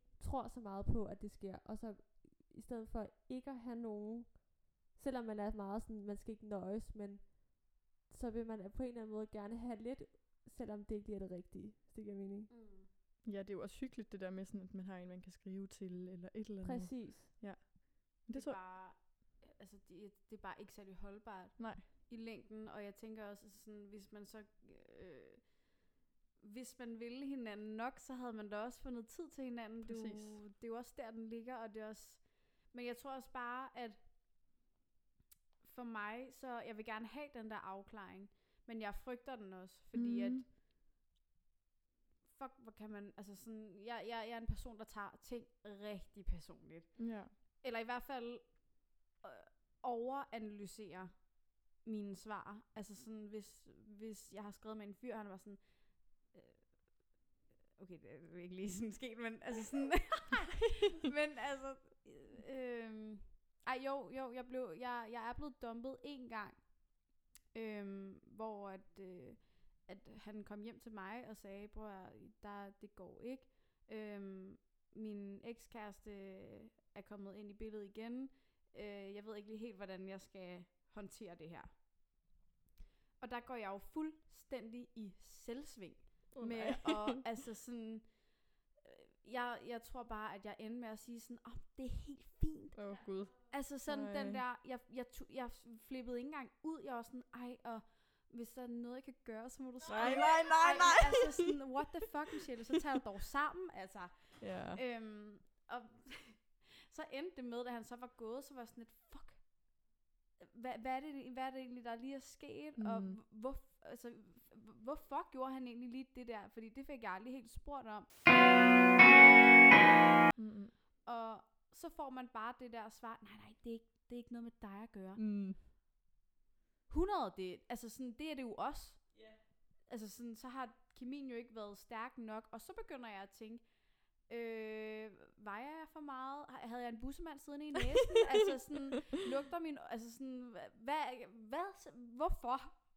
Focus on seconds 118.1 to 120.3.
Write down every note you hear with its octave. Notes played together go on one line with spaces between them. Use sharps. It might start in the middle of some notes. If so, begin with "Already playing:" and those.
F#3 B3 F4
F#3 A#3 C#4 F#4 B4
F3 A#3 D#4 G#4 B4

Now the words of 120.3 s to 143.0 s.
Mm-mm. og så får man bare det der svar, nej, nej, det er ikke, det er ikke noget med dig at gøre. Mm. 100, det, altså sådan, det er det jo også. Altså sådan, så har kemien jo ikke været stærk nok, og så begynder jeg at tænke, øh, vejer jeg for meget? Havde jeg en bussemand siddende i næsen? altså sådan, lugter min, altså sådan, hva- hvad, hvad, hvorfor?